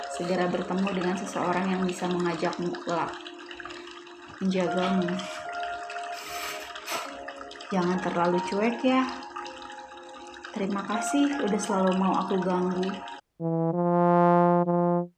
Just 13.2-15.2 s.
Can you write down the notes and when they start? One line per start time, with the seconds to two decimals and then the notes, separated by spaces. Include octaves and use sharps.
13.41 E3
13.73 F3
14.66 F3